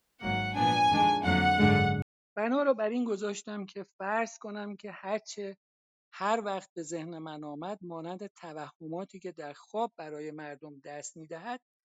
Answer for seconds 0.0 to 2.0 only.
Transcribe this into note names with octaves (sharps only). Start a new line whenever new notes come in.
G#1 G#2 F#3 A#3 F#5
A#2 F3 B3 D4 G#5
F2 D#3 G#3 D4
F2 D3 F#3 A#3 F#5
G#1 F#2 D3 G#3